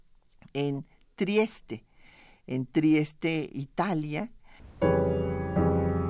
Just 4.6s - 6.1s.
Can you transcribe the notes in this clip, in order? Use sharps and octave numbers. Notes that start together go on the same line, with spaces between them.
F2 C#3 E3 G3 B4 C#5
F2 C#3 E3 G3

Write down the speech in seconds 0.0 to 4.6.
en Trieste, en Trieste, Italia,